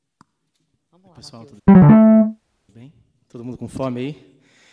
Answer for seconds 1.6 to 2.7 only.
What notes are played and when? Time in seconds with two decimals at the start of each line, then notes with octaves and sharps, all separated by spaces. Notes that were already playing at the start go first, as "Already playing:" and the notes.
1.68 G3
1.75 F#3
1.82 D3
1.89 A3